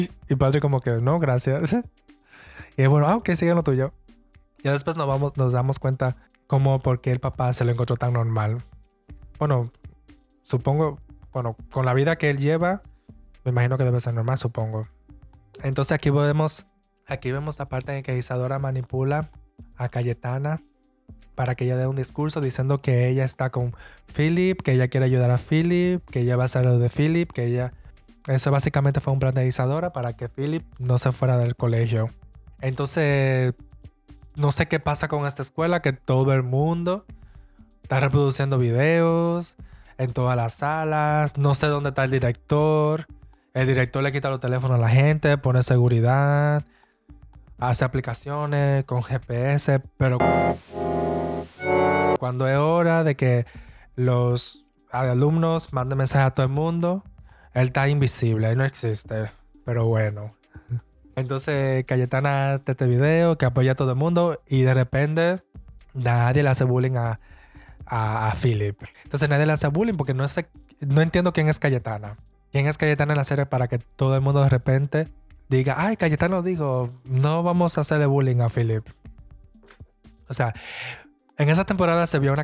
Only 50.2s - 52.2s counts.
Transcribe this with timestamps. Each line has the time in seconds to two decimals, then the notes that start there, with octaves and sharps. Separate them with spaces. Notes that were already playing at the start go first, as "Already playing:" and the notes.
Already playing: E2 C3 F3 G#3 F5
50.69 E2 C3 F3 G#3
51.58 F#2 D3 F#3 F#5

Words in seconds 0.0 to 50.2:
y Patrick como que, no, gracias. y bueno, ah, ok, sigue lo tuyo. Y después nos, vamos, nos damos cuenta como porque el papá se lo encontró tan normal. Bueno, supongo, bueno, con la vida que él lleva, me imagino que debe ser normal, supongo. Entonces aquí vemos, aquí vemos la parte en que Isadora manipula a Cayetana para que ella dé un discurso diciendo que ella está con Philip, que ella quiere ayudar a Philip, que ella va a lo de Philip, que ella... Eso básicamente fue un plan de Isadora para que Philip no se fuera del colegio. Entonces, no sé qué pasa con esta escuela, que todo el mundo está reproduciendo videos en todas las salas, no sé dónde está el director. El director le quita los teléfonos a la gente, pone seguridad hace aplicaciones con GPS, pero